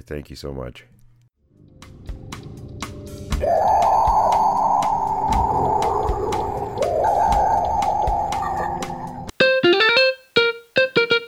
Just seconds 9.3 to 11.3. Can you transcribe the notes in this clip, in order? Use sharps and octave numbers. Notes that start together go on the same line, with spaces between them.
C5
F4
G4
A4
A#4
C5
A#4
C5
A#4
A#4